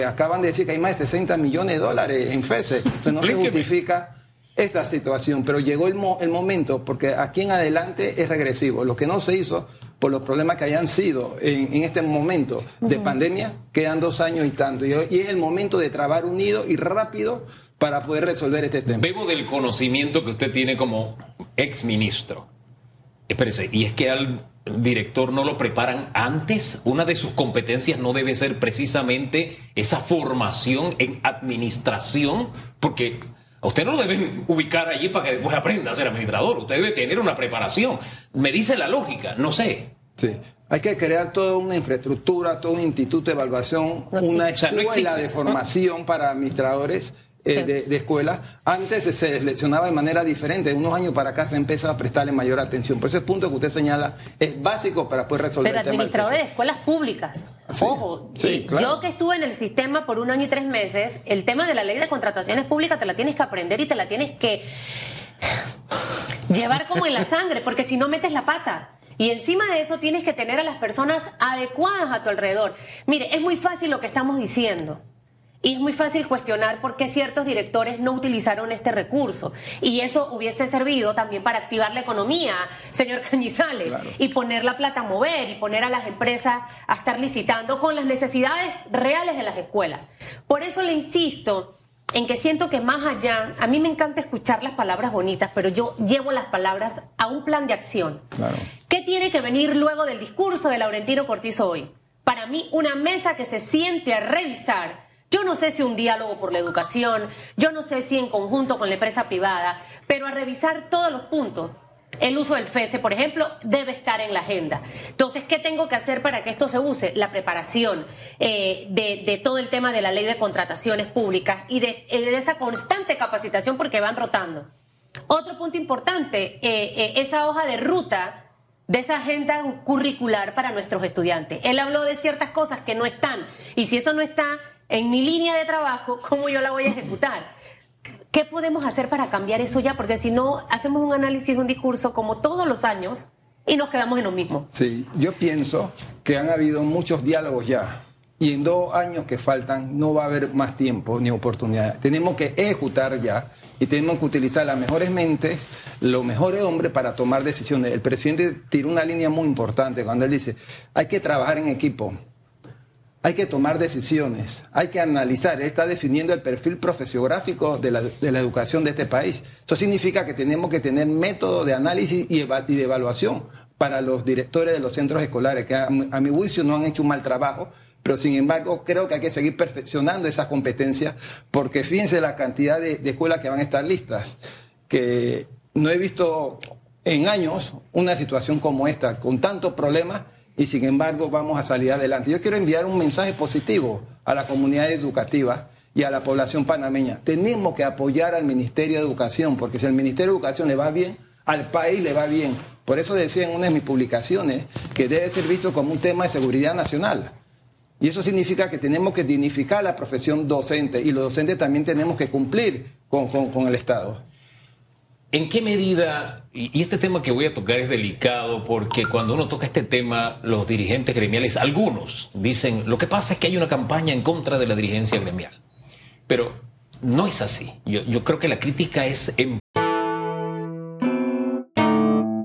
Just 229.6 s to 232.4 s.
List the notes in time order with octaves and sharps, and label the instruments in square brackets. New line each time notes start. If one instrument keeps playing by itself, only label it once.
[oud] E3 [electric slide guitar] A4
[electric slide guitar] B3 C4 F#4
[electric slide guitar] A2 [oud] D3 A3 D#4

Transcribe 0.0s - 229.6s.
acaban de decir que hay más de 60 millones de dólares en FESE. Entonces no se justifica esta situación, pero llegó el, el, momento, porque aquí en adelante es regresivo. Lo que no se hizo por los problemas que hayan sido en, este momento de pandemia, quedan dos años y tanto. Y, es el momento de trabajar unido y rápido para poder resolver este tema. Bebo del conocimiento que usted tiene como ex ministro. Espérese, y es que al director no lo preparan antes. Una de sus competencias no debe ser precisamente esa formación en administración, porque usted no lo deben ubicar allí para que después aprenda a ser administrador. Usted debe tener una preparación. Me dice la lógica, no sé. Sí. Hay que crear toda una infraestructura, todo un instituto de evaluación, una escuela de formación para administradores eh, de, escuela. Antes se seleccionaba de manera diferente. De unos años para acá se empezó a prestarle mayor atención. Por ese punto que usted señala es básico para poder resolver el tema. Administradores de escuelas públicas. Ojo, yo que estuve en el sistema por un año y tres meses, el tema de la ley de contrataciones públicas te la tienes que aprender y te la tienes que llevar como en la sangre, porque si no metes la pata. Y encima de eso tienes que tener a las personas adecuadas a tu alrededor. Mire, es muy fácil lo que estamos diciendo. Y es muy fácil cuestionar por qué ciertos directores no utilizaron este recurso. Y eso hubiese servido también para activar la economía, señor Cañizales, y poner la plata a mover y poner a las empresas a estar licitando con las necesidades reales de las escuelas. Por eso le insisto en que siento que más allá, a mí me encanta escuchar las palabras bonitas, pero yo llevo las palabras a un plan de acción. ¿Qué tiene que venir luego del discurso de Laurentino Cortizo hoy? Para mí, una mesa que se siente a revisar yo no sé si un diálogo por la educación, yo no sé si en conjunto con la empresa privada, pero a revisar todos los puntos. El uso del FESE, por ejemplo, debe estar en la agenda. Entonces, ¿qué tengo que hacer para que esto se use? La preparación eh, de, todo el tema de la ley de contrataciones públicas y de, eh, esa constante capacitación porque van rotando. Otro punto importante, eh, esa hoja de ruta de esa agenda curricular para nuestros estudiantes. Él habló de ciertas cosas que no están y si eso no está, en mi línea de trabajo, ¿cómo yo la voy a ejecutar? ¿Qué podemos hacer para cambiar eso ya? Porque si no, hacemos un análisis, un discurso como todos los años y nos quedamos en lo mismo. Sí, yo pienso que han habido muchos diálogos ya. Y en dos años que faltan no va a haber más tiempo ni oportunidad. Tenemos que ejecutar ya y tenemos que utilizar las mejores mentes, los mejores hombres para tomar decisiones. El presidente tiró una línea muy importante cuando él dice, hay que trabajar en equipo hay que tomar decisiones, hay que analizar. Él está definiendo el perfil profesiográfico de la, de la educación de este país. Eso significa que tenemos que tener método de análisis y, de evaluación para los directores de los centros escolares, que a, mi juicio no han hecho un mal trabajo, pero sin embargo creo que hay que seguir perfeccionando esas competencias, porque fíjense la cantidad de, de escuelas que van a estar listas, que no he visto en años una situación como esta, con tantos problemas y sin embargo vamos a salir adelante. Yo quiero enviar un mensaje positivo a la comunidad educativa y a la población panameña. Tenemos que apoyar al Ministerio de Educación, porque si al Ministerio de Educación le va bien, al país le va bien. Por eso decía en una de mis publicaciones que debe ser visto como un tema de seguridad nacional. Y eso significa que tenemos que dignificar la profesión docente y los docentes también tenemos que cumplir con, con el Estado. ¿En qué medida, y este tema que voy a tocar es delicado porque cuando uno toca este tema, los dirigentes gremiales, algunos dicen, lo que pasa es que hay una campaña en contra de la dirigencia gremial. Pero no es así. Yo, creo que la crítica es en